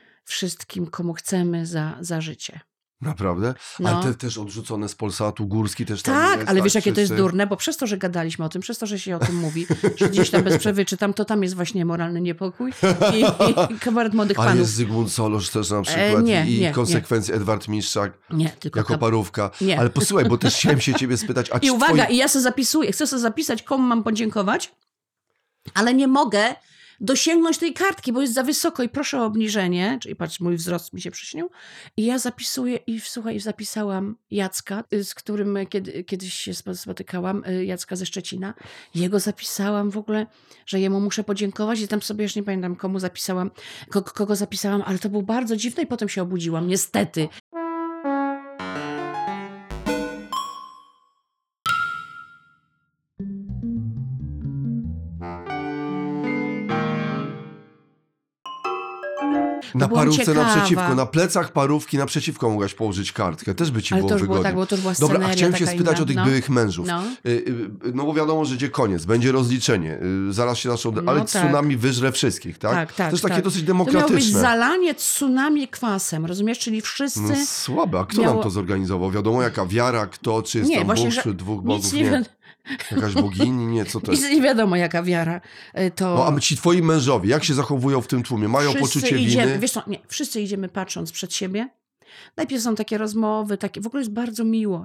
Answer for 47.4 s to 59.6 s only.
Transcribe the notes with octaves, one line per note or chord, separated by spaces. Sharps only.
E4
C#4
F#2
D3
F4
G#5
G3
G#1
G#3 D4 B4
C6 C#6
E6 F6
G3
B1
A#3
A2
C3
D2
C#3
A#3
E2
F2
D3 G4 F#5
F#3
G#3 B3 C7
A#2 D#3 G5
C#3
C6
F#4 A4 A#4 G5 A#5 C#6
D5
D4 B4 G#5 C#6
D#4 E4 B4 D5 F5